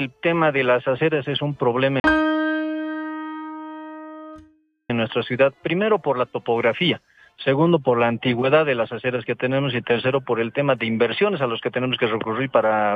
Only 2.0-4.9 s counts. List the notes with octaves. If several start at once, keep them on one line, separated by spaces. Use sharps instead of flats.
D#4 G6